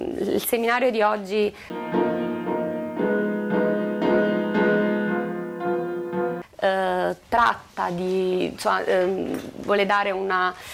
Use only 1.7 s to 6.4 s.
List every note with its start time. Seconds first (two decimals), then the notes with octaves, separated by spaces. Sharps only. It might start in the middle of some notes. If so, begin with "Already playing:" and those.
Already playing: F3 A#3 D#4
1.92 F3 A#3 D#4
2.44 F3 A#3 D#4
2.97 F3 G#3 B3 D#4
3.50 F3 G#3 B3 D#4
4.02 F3 G#3 B3 D#4
4.54 F3 G#3 B3 D#4
5.07 F3 B3 F4
5.60 F3 B3 F4
6.13 F3 B3 F4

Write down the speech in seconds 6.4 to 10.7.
eh, tratta di, insomma, ehm, vuole dare una,